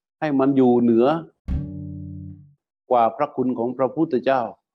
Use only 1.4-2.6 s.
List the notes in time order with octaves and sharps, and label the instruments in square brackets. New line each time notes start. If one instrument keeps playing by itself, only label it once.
[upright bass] F#2 D3